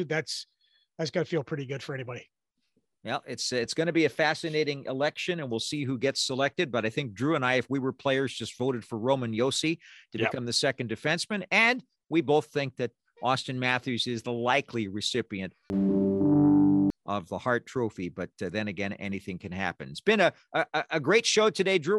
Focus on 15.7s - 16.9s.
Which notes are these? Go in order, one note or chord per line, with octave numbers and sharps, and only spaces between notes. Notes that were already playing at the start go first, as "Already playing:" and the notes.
Already playing: G2 D4
G3
D3